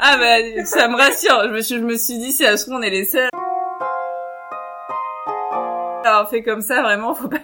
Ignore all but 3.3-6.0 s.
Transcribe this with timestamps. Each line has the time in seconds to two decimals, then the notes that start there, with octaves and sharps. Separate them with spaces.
3.33 F4 F#4
3.80 C5 F5 G#5 E6
4.51 D#5
4.89 D#5 A#5 C6
5.26 G#4 D#5 F#5 A5
5.51 F3 A#3 D5 G#5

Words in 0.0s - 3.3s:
ah bah ça me rassure. Je me suis, je me suis dit si à ce moment on est les seuls